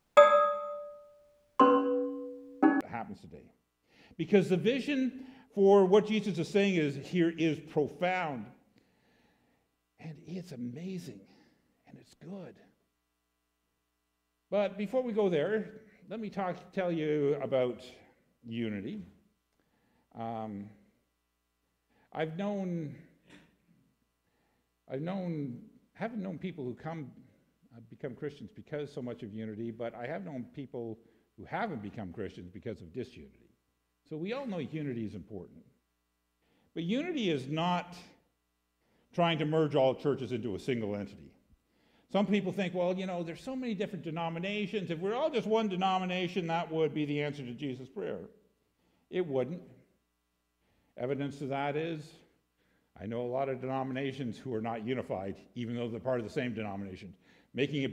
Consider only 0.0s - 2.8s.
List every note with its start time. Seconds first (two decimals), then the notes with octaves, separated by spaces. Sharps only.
0.17 D5 A5 D#6 E6
1.60 C#4 B4 C6
2.63 C#4 D#4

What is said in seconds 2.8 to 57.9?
happens today. Because the vision for what Jesus is saying is here is profound. And it's amazing and it's good. But before we go there, let me talk, tell you about unity. Um, I've known, I've known, haven't known people who come uh, become Christians because so much of unity, but I have known people who haven't become Christians because of disunity. So we all know unity is important. But unity is not trying to merge all churches into a single entity. Some people think, well, you know, there's so many different denominations. If we're all just one denomination, that would be the answer to Jesus' prayer. It wouldn't. Evidence of that is I know a lot of denominations who are not unified, even though they're part of the same denomination. Making it